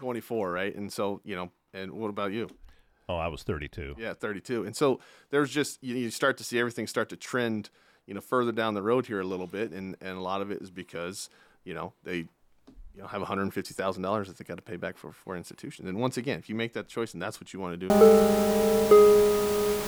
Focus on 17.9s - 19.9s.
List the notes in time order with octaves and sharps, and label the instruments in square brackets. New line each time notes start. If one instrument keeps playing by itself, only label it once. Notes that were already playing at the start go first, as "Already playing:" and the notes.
Already playing: [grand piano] G3 G#3
[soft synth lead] A4
G#4